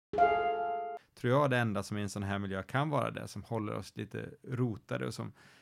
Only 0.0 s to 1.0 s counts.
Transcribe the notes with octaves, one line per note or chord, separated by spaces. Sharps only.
G#4 A4 F5